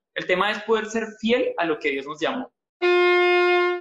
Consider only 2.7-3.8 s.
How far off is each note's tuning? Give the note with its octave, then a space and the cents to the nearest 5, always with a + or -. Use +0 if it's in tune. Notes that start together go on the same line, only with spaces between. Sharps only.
F4 +30